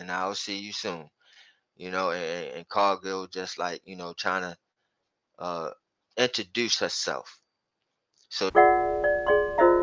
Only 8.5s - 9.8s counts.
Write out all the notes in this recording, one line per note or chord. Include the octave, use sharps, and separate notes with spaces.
F4 G#4 A#4 D5 E5 F#5
D5
G#4 D5 C6
F4 A#4 C5 D#5 E5 A#5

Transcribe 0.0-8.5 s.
and I'll see you soon. You know, and, and Cargill just like, you know, trying to uh introduce herself. So